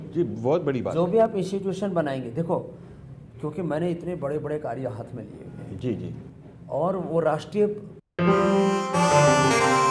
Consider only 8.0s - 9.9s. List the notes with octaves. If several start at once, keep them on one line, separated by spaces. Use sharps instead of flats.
F3
G3 C4
F3 D4
D3
C3
C3
A#3
C4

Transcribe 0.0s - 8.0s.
जी बहुत बड़ी बात जो भी आप इंस्टीट्यूशन बनाएँगे देखो क्योंकि मैंने इतने बड़े बड़े कार्य हाथ में लिए जी जी। और वो राष्ट्रीय